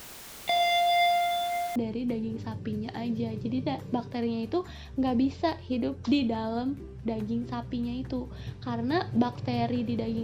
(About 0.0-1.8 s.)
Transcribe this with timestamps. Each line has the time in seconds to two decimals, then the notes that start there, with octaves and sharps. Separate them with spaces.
0.49 F5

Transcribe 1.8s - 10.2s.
dari daging sapinya aja. Jadi bakterinya itu nggak bisa hidup di dalam daging sapinya itu karena bakteri di daging